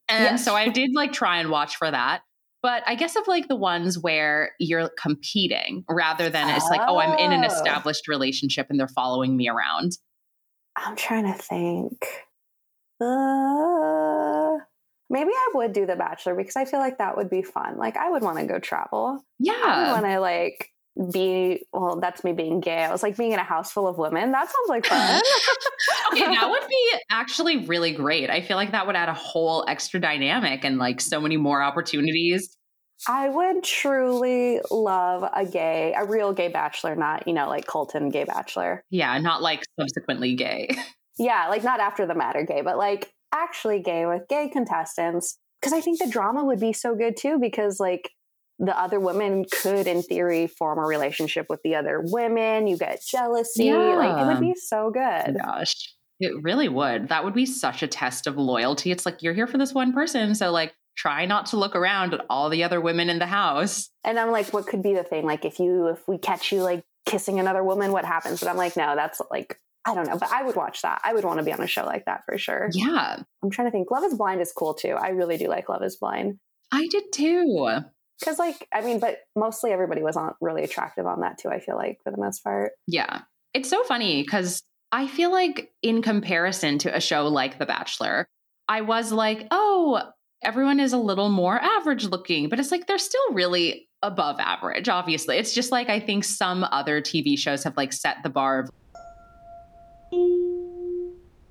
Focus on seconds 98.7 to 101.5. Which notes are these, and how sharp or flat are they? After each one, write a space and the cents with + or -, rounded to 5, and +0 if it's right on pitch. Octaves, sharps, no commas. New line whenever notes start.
F5 -30
F4 +25